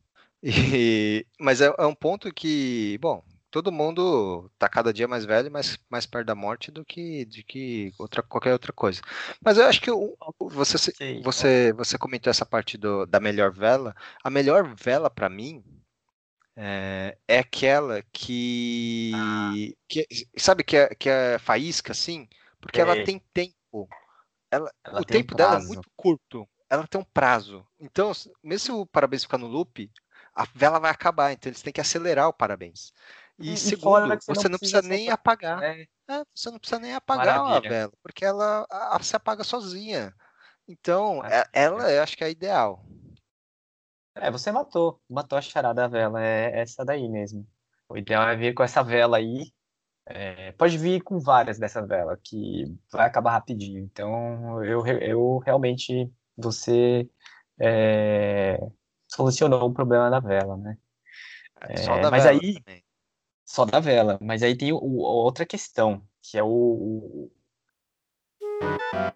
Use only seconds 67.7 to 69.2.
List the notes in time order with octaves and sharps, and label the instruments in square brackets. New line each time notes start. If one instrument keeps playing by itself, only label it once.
[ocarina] G#4
[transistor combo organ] F#2 D3 D#3 [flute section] B4
[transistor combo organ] A4 A5 [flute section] B4
[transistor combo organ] F#2 G3 B3 [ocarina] E5 [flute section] F5